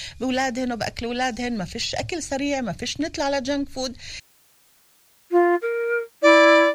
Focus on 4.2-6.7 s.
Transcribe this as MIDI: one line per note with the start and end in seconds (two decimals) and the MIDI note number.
5.31 5.55 65
5.62 5.98 70
6.22 6.62 64
6.22 6.69 74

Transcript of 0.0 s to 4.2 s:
بأولادهن وبأكل أولادهن. ما فيش أكل سريع ما فيش نطلع على جنك فود